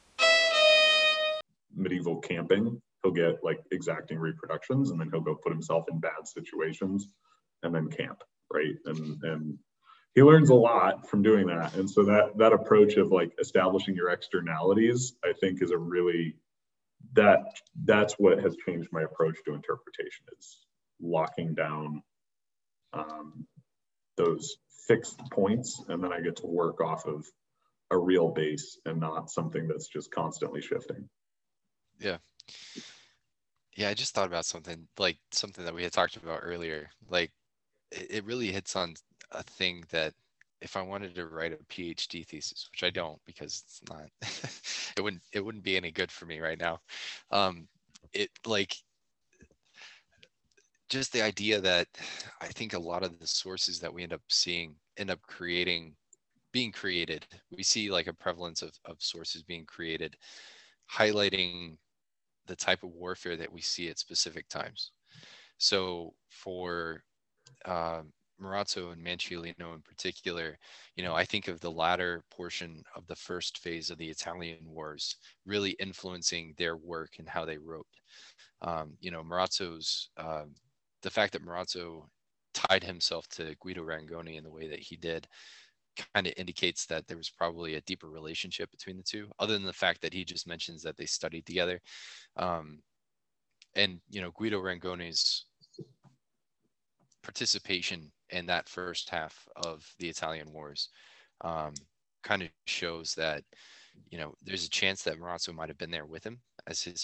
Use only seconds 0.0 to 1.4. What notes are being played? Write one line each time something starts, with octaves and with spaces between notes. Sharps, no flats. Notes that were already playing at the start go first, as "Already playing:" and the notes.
E5
D#5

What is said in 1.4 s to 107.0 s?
medieval camping, he'll get like exacting reproductions, and then he'll go put himself in bad situations, and then camp, right? And and he learns a lot from doing that. And so that that approach of like establishing your externalities, I think, is a really that that's what has changed my approach to interpretation is locking down um, those fixed points and then i get to work off of a real base and not something that's just constantly shifting. Yeah. Yeah i just thought about something like something that we had talked about earlier. Like it, it really hits on a thing that if I wanted to write a PhD thesis, which I don't because it's not, it wouldn't it wouldn't be any good for me right now. Um, it like just the idea that I think a lot of the sources that we end up seeing end up creating being created. We see like a prevalence of, of sources being created, highlighting the type of warfare that we see at specific times. So for Marozzo and Manciolino in particular, you know, I think of the latter portion of the first phase of the Italian Wars really influencing their work and how they wrote. Um, you know, Marozzo's um, the fact that Marozzo tied himself to Guido Rangoni in the way that he did kind of indicates that there was probably a deeper relationship between the two, other than the fact that he just mentions that they studied together. Um, and you know, Guido Rangoni's participation in that first half of the Italian Wars um, kind of shows that you know there's a chance that Marozzo might have been there with him as his